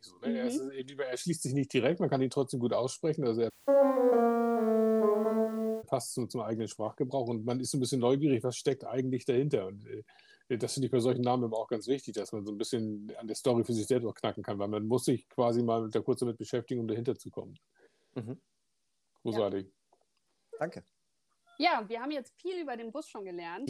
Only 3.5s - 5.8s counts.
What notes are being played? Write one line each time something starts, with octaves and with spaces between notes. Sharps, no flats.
C#4
C4
B3
A#3
A3
G#3
A3
A3
A3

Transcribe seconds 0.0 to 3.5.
So, ne? er, Mhm. ist, eben- er schließt sich nicht direkt, man kann ihn trotzdem gut aussprechen, also er